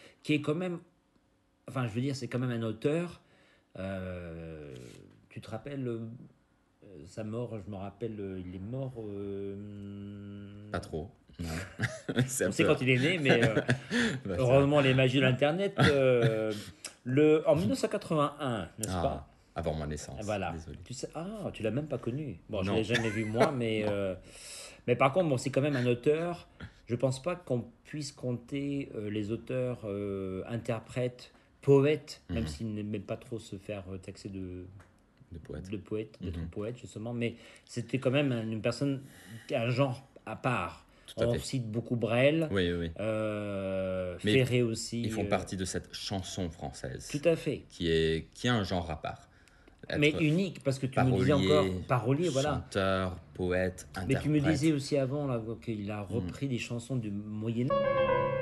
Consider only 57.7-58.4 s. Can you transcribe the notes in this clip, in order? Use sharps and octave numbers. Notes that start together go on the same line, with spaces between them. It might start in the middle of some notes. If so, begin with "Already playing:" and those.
Already playing: C#5
C5
C5
B4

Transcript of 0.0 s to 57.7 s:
qui est quand même, enfin, je veux dire, c'est quand même un auteur. euh, tu te rappelles euh, sa mort Je me rappelle, euh, il est mort. euh, Pas trop. Non. On sait quand il est né, mais Bah, heureusement les magies de l'internet. le en 1981, n'est-ce Ah, pas avant ma naissance. Voilà. Désolé. Tu sais, ah, tu l'as même pas connu. Bon, je Non. l'ai jamais vu moi, mais mais par contre, bon, c'est quand même un auteur. Je pense pas qu'on puisse compter les auteurs, interprètes, poètes, même Mhm. s'ils n'aimaient pas trop se faire taxer de De poète. de poète, d'être Mhm. poète justement, mais c'était quand même un- une personne, un genre à part. Tout à On fait. cite beaucoup Brel, Oui, oui, euh, Mais Ferré aussi. Ils font euh, partie de cette chanson française Tout à fait. qui, est, qui a un genre à part. Mais unique, parce que tu me disais encore parolier, voilà. Chanteur, poète, Mais tu me disais aussi avant qu'il a repris des chansons du Moyen